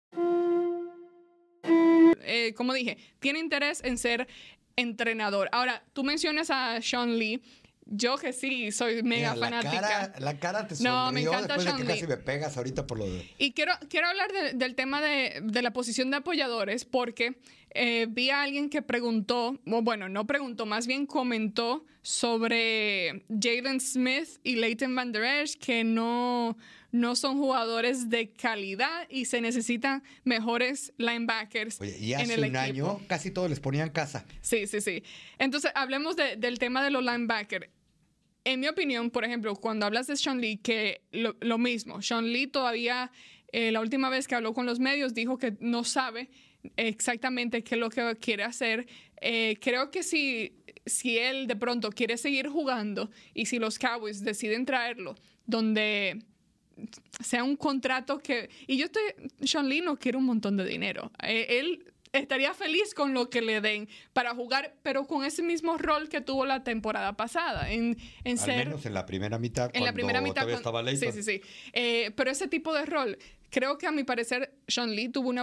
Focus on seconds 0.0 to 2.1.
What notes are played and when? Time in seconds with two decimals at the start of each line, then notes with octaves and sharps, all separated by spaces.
0.15 F4
1.65 E4